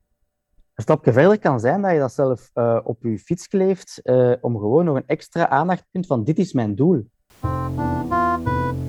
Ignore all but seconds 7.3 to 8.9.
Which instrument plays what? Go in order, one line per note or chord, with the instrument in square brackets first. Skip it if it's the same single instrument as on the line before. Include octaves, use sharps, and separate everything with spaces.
[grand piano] F1 [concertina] C4
[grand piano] E2 [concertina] D4
[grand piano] E2 [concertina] F4
[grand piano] F1 [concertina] B4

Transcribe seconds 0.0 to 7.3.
Een stapje verder kan zijn dat je dat zelf eh, op je fiets kleeft eh, om gewoon nog een extra aandachtspunt van dit is mijn doel.